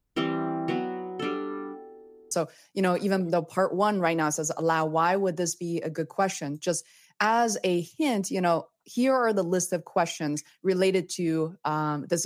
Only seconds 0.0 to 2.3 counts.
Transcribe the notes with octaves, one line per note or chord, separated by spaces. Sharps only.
E3 G3 C4
F#3 B3 F#4
G3 D4 A4